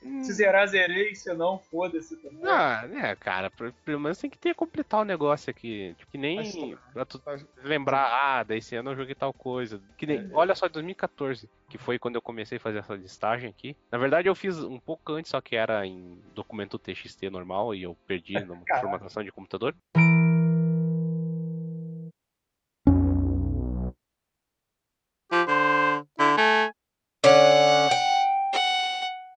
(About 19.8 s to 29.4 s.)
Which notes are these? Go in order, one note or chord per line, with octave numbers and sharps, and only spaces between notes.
E3 A#4 D7
B1 F2 C#4
F3 G4
D3 C5
D3 E4
A3 G#5
D3 C#4 F#5
G5
F#5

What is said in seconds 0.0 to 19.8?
Hum. Se zerar, zerei. Se não, foda-se também. Ah, é, cara, pelo menos tem que ter completar o negócio aqui. Tipo, que nem Mas, pra tu lembrar, ah, desse ano eu joguei tal coisa. Que nem, é. olha só, 2014, que foi quando eu comecei a fazer essa listagem aqui. Na verdade, eu fiz um pouco antes, só que era em documento TXT normal e eu perdi numa formatação de computador.